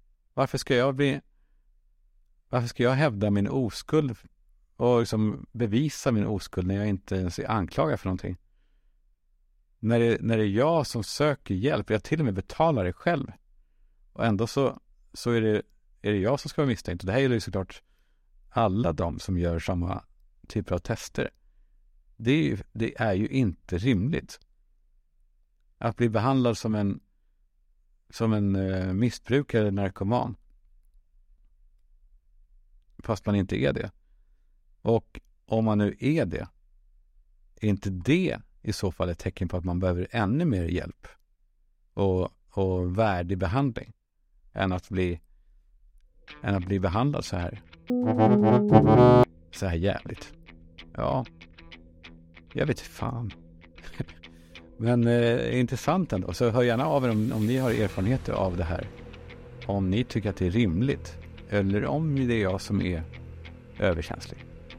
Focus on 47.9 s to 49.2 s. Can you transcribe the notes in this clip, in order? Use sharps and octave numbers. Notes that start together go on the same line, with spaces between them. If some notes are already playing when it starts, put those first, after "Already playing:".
Already playing: B3
A2
A2
B2 G#3
A2
B2
D2 A2
A2
B2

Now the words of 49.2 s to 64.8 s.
så här jävligt. Ja, jag vet fan. Men eh, intressant ändå. Så hör gärna av er om, om ni har erfarenheter av det här. Om ni tycker att det är rimligt. Eller om det är jag som är överkänslig.